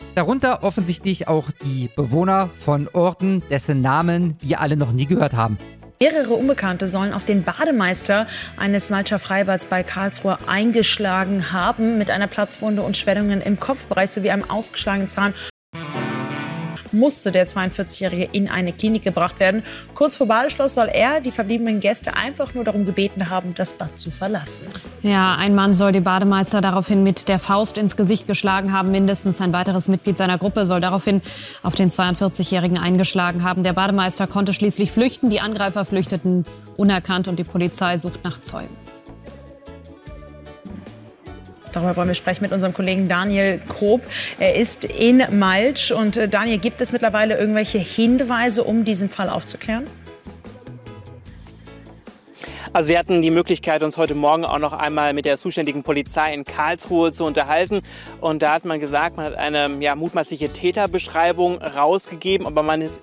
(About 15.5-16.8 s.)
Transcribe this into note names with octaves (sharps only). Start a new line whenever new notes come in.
E3
D3
A2 C3 F#3 A3 D4
D3
E3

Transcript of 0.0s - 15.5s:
Darunter offensichtlich auch die Bewohner von Orten, dessen Namen wir alle noch nie gehört haben. Mehrere Unbekannte sollen auf den Bademeister eines Malcher Freibads bei Karlsruhe eingeschlagen haben. Mit einer Platzwunde und Schwellungen im Kopfbereich sowie einem ausgeschlagenen Zahn